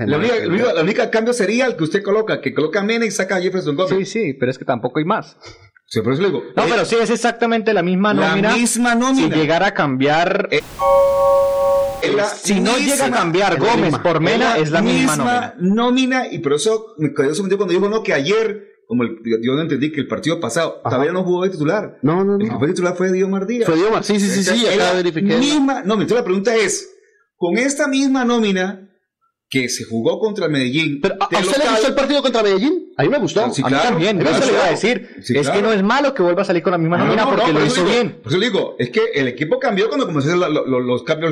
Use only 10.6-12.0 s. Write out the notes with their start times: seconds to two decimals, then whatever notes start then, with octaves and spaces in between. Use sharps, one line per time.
10.79 C#5 G5 A#5 C#6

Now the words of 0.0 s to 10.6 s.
gente. La única, la la cambio sería el que usted coloca, que coloca a Mena y saca a Jefferson Gómez. Sí, sí, pero es que tampoco hay más. Sí, por eso le digo. No, eh, pero sí es exactamente la misma La nómina. misma nómina. Si llegara a cambiar,